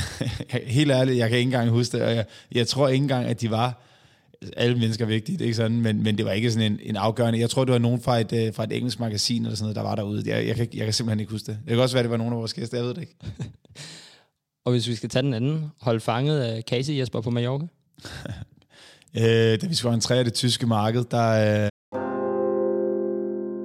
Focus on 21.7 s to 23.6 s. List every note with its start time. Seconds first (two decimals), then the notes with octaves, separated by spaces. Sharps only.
21.92 G#2 C3 F4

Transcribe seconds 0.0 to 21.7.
helt ærligt, jeg kan ikke engang huske det, og jeg, jeg tror ikke engang, at de var alle mennesker er ikke sådan, men, men det var ikke sådan en, en afgørende. Jeg tror, det var nogen fra et, øh, fra et engelsk magasin eller sådan noget, der var derude. Jeg, jeg, kan, jeg kan simpelthen ikke huske det. Det kan også være, det var nogen af vores gæster, jeg ved det ikke. og hvis vi skal tage den anden, hold fanget af Casey Jesper på Mallorca? øh, da vi skulle entrere det tyske marked, der...